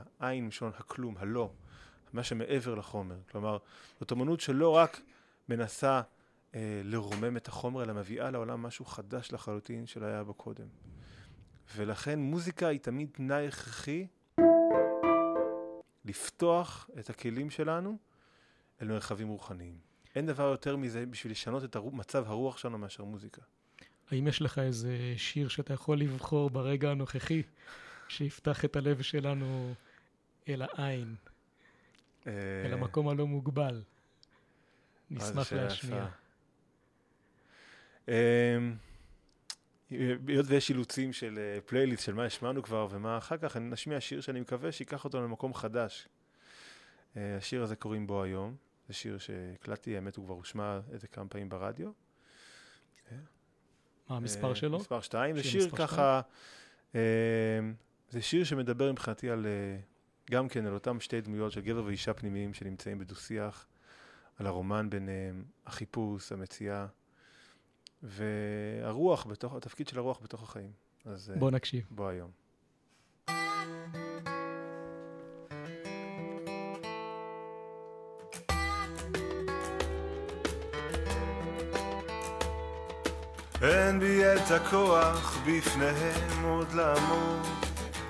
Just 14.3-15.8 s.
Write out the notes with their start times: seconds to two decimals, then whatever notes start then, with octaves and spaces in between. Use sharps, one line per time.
14.38 E4
14.71 A4 C5
15.03 E4 B5 D6
15.35 A4 C5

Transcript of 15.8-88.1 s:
לפתוח את הכלים שלנו אל מרחבים רוחניים. אין דבר יותר מזה בשביל לשנות את הרו... מצב הרוח שלנו מאשר מוזיקה. האם יש לך איזה שיר שאתה יכול לבחור ברגע הנוכחי, שיפתח את הלב שלנו אל העין? אה, אל המקום הלא מוגבל. נשמח להשמיע. אמ, היות ויש אילוצים של אה, פלייליסט של מה השמענו כבר ומה אחר כך, אני נשמיע שיר שאני מקווה שייקח אותנו למקום חדש. אה, השיר הזה קוראים בו היום, זה שיר שהקלטתי, האמת הוא כבר הושמע איזה כמה פעמים ברדיו. מה המספר שלו? מספר 2, זה שיר ככה, זה שיר שמדבר מבחינתי על גם כן על אותם שתי דמויות של גבר ואישה פנימיים שנמצאים בדו-שיח, על הרומן ביניהם, החיפוש, המציאה, והרוח בתוך, התפקיד של הרוח בתוך החיים. אז בוא נקשיב. בוא היום. אין בי את הכוח בפניהם עוד לעמוד